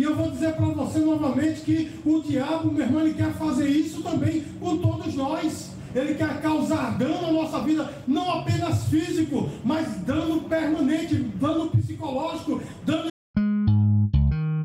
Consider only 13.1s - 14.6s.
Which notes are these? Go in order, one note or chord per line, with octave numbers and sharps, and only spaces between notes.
G#3
G#2
C#2
D#3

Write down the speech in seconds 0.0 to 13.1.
eu vou dizer para você novamente que o diabo, meu irmão, ele quer fazer isso também com todos nós. Ele quer causar dano à nossa vida, não apenas físico, mas dano permanente, dano psicológico, dano